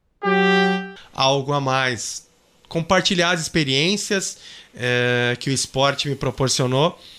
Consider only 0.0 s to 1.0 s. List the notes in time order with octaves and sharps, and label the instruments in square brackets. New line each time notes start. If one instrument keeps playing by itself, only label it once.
[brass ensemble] F#3 G4